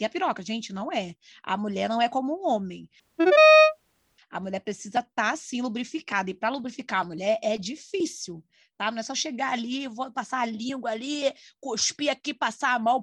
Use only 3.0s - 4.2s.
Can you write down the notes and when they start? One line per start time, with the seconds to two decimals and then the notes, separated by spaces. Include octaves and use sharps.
3.20 E4
3.25 F#4
3.31 D5
3.37 D#5